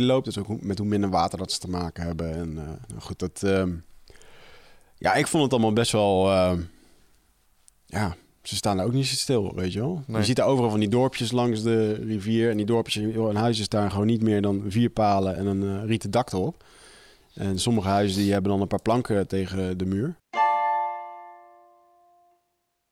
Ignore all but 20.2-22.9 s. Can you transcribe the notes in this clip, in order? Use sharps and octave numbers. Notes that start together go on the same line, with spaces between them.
F4 D5 A5